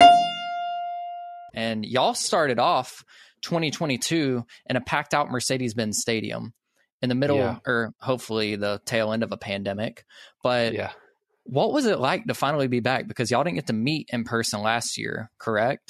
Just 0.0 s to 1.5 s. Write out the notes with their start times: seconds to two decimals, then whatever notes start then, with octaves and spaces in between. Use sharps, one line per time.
0.01 F5